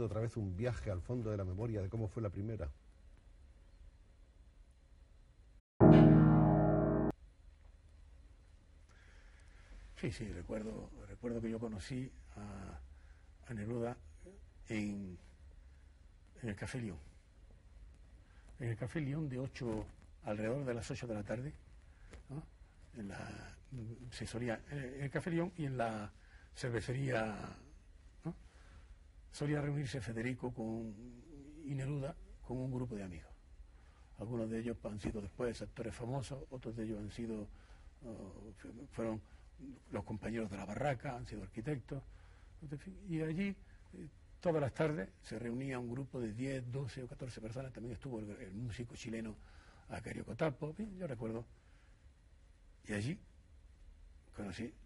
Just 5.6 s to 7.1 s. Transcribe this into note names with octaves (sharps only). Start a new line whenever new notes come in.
A#1 G#2 D#3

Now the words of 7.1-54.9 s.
Sí, sí, recuerdo, recuerdo que yo conocí a, Neruda en, el Café León. En el Café León de 8, alrededor de las 8 de la tarde, en la, se solía, en el Café León y en la cervecería, solía reunirse Federico con, y Neruda con un grupo de amigos. Algunos de ellos han sido después actores famosos, otros de ellos han sido, oh, fueron los compañeros de la barraca han sido arquitectos, y allí eh, todas las tardes se reunía un grupo de 10, 12 o 14 personas, también estuvo el, músico chileno Acario Cotapo, yo recuerdo, y allí conocí